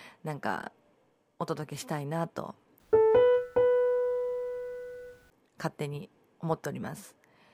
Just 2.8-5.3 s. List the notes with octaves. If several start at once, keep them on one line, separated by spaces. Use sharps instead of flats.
A4
B4
B4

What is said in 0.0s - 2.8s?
なんかお届けしたいなと